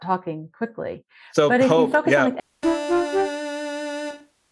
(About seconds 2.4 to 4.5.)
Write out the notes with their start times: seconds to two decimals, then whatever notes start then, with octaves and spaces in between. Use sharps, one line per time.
2.63 D4 E4
2.89 F4
3.13 G4